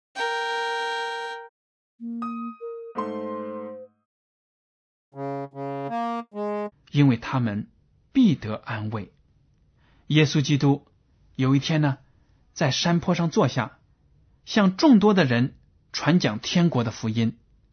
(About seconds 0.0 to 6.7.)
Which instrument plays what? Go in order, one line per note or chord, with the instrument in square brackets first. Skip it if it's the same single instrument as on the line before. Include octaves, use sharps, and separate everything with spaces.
[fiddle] A#4 G5
[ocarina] A#3
[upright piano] D#6
[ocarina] A#4
[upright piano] G#2 A3 C6 [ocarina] C5
[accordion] C#3
C#3
A#3
G#3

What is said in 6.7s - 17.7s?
因为他们必得安慰。耶稣基督有一天呢，在山坡上坐下，向众多的人传讲天国的福音，